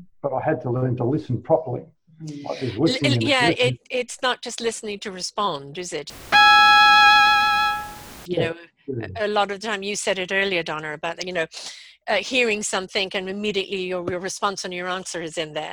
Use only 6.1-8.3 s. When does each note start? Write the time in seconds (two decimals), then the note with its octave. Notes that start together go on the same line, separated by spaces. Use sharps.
6.33 G#5 E6